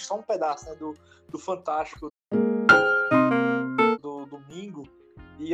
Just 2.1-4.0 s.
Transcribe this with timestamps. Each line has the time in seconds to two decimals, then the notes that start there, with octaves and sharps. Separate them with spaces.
2.31 G#3 A#3
2.69 G#4 C5 G5 F6
3.11 C3 D#4 C6
3.31 A#3
3.79 A#3 A4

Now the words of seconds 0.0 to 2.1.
só um pedaço né, do, do Fantástico